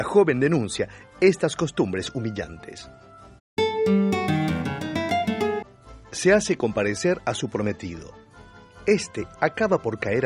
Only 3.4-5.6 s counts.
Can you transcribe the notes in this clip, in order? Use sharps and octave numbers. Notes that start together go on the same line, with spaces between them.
A4
G3
F#4
D#3
E2
C#3
D#4
E4
F5
A3
G#4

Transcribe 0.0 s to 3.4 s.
joven denuncia estas costumbres humillantes.